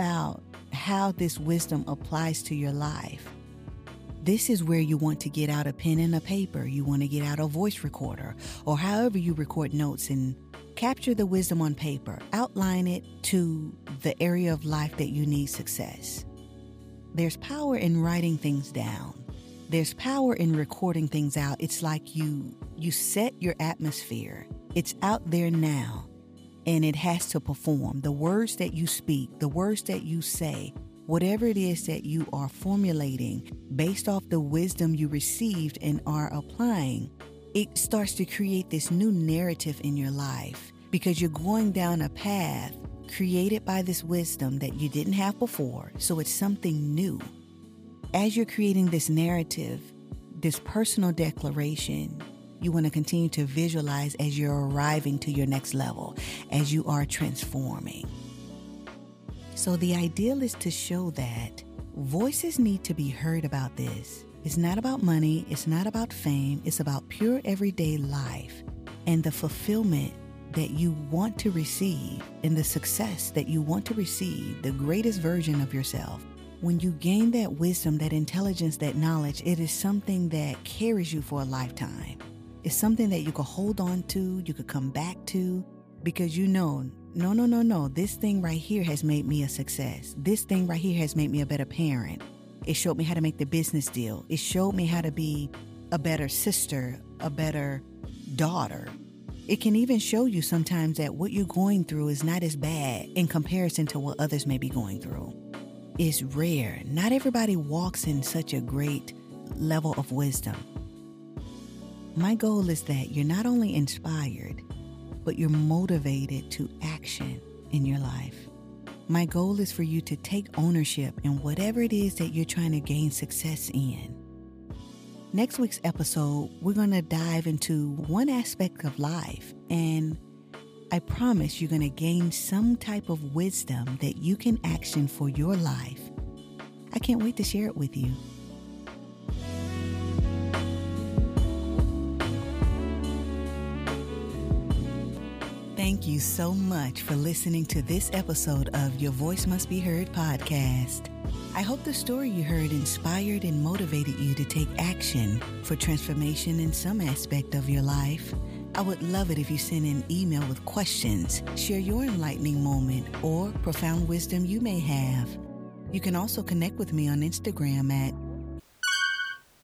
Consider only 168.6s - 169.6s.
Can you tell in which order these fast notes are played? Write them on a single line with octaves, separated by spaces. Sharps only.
F#6 C#6 G6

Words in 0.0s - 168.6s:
out how this wisdom applies to your life. This is where you want to get out a pen and a paper. You want to get out a voice recorder or however you record notes and capture the wisdom on paper. Outline it to the area of life that you need success. There's power in writing things down. There's power in recording things out. It's like you you set your atmosphere. It's out there now and it has to perform. The words that you speak, the words that you say, whatever it is that you are formulating based off the wisdom you received and are applying, it starts to create this new narrative in your life because you're going down a path created by this wisdom that you didn't have before, so it's something new. As you're creating this narrative, this personal declaration, you want to continue to visualize as you're arriving to your next level, as you are transforming. So, the ideal is to show that voices need to be heard about this. It's not about money, it's not about fame, it's about pure everyday life and the fulfillment that you want to receive and the success that you want to receive, the greatest version of yourself, when you gain that wisdom, that intelligence, that knowledge, it is something that carries you for a lifetime. It's something that you could hold on to, you could come back to, because you know, no, no, no, no, this thing right here has made me a success. This thing right here has made me a better parent. It showed me how to make the business deal. It showed me how to be a better sister, a better daughter, it can even show you sometimes that what you're going through is not as bad in comparison to what others may be going through. It's rare. Not everybody walks in such a great level of wisdom. My goal is that you're not only inspired, but you're motivated to action in your life. My goal is for you to take ownership in whatever it is that you're trying to gain success in. Next week's episode, we're going to dive into one aspect of life, and I promise you're going to gain some type of wisdom that you can action for your life. I can't wait to share it with you. Thank you so much for listening to this episode of Your Voice Must Be Heard podcast. I hope the story you heard inspired and motivated you to take action for transformation in some aspect of your life. I would love it if you send an email with questions, share your enlightening moment, or profound wisdom you may have. You can also connect with me on Instagram at